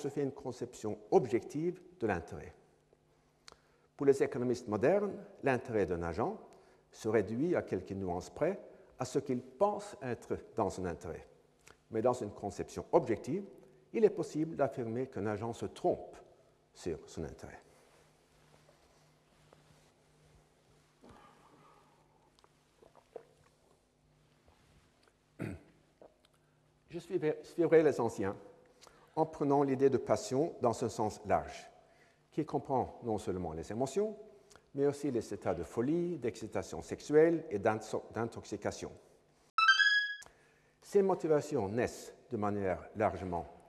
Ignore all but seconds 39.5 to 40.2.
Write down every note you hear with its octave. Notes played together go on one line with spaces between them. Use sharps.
E6
G6
G#6